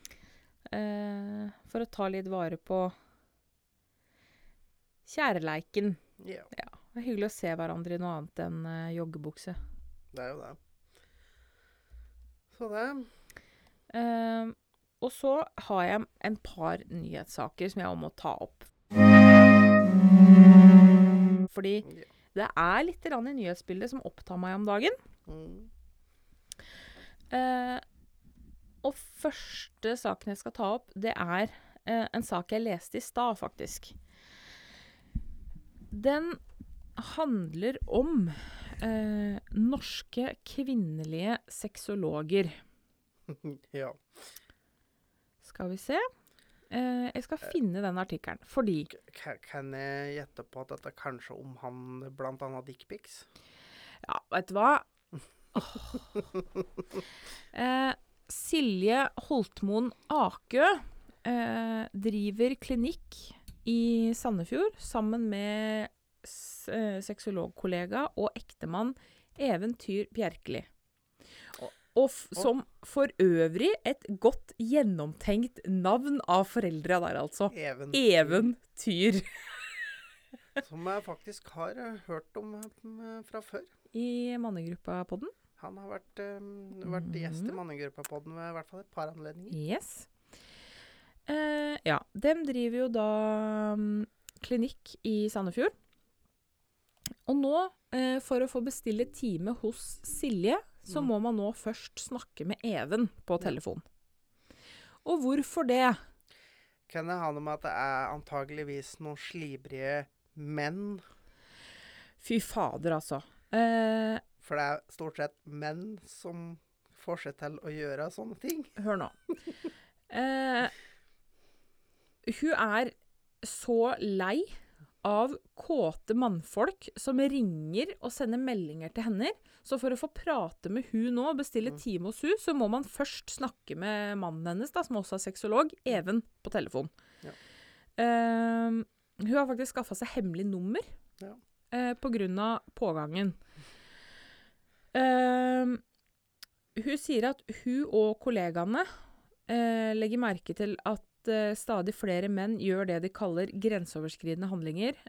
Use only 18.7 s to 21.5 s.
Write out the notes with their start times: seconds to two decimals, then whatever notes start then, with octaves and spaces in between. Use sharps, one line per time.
18.95 G#2 C4 D#5
19.84 F#3 G3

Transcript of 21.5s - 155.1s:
Fordi det er litt i nyhetsbildet som opptar meg om dagen. Mm. Uh, og første saken jeg skal ta opp, det er uh, en sak jeg leste i stad, faktisk. Den handler om uh, norske kvinnelige sexologer. ja. Skal vi se. Eh, jeg skal finne den artikkelen, fordi K Kan jeg gjette på at dette kanskje omhandler annet dickpics? Ja, vet du hva? Oh. Eh, Silje Holtmoen Akø eh, driver klinikk i Sandefjord sammen med eh, sexologkollega og ektemann Even Tyr Bjerkeli. Og, og som for øvrig et godt gjennomtenkt navn av foreldra der, altså. Eventyr. Eventyr. Som jeg faktisk har eh, hørt om eh, fra før. I mannegruppa-podden. Han har vært, um, vært gjest i Mhm. Mannegruppa-podden ved i hvert fall et par anledninger. Yes. Uh, ja, dem driver jo da um, klinikk i Sandefjord. Og nå, uh, for å få bestille time hos Silje, så Mm. må man nå først snakke med Even på telefon. Og hvorfor det? Kan det ha noe med at det er antageligvis noen slibrige menn? Fy fader, altså. Eh, For det er stort sett menn som får seg til å gjøre sånne ting. hør nå. Eh, hun er så lei av kåte mannfolk som ringer og sender meldinger til henne. Så for å få prate med hun nå og bestille Mm. time hos hun, så må man først snakke med mannen hennes, da, som også er sexolog, Even, på telefon. Ja. Eh, hun har faktisk skaffa seg hemmelig nummer Ja. uh, på grunn av pågangen. Eh, hun sier at hun og kollegaene eh, legger merke til at eh, stadig flere menn gjør det de kaller grenseoverskridende handlinger.